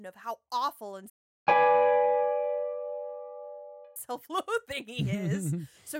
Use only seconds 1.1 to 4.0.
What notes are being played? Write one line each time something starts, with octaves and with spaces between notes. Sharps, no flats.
B4 D5 G#5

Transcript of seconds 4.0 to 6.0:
self loathing he is, so